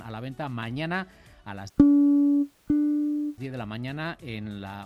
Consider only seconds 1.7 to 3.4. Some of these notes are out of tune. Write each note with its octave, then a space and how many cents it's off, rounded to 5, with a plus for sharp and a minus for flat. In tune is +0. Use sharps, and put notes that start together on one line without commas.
D4 -45
D4 +15